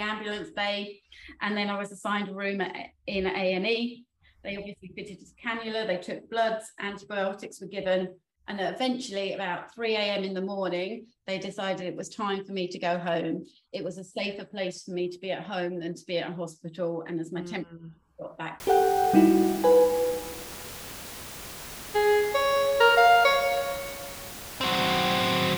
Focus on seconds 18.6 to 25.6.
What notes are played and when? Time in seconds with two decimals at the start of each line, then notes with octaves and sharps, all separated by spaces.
18.67 G4 A4 F#5 G5
19.13 G3 D#4 E4 F#4
19.64 B4 G#5
21.95 G#4
22.35 C#5
22.80 A#4
22.97 F5
23.25 C#5
24.61 F#3 C4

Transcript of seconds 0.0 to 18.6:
ambulance bay, and then I was assigned a room at, in A and E. They obviously fitted a cannula. They took bloods. Antibiotics were given, and eventually, about 3 a.m. in the morning, they decided it was time for me to go home. It was a safer place for me to be at home than to be at a hospital. And as my mm. temperature got back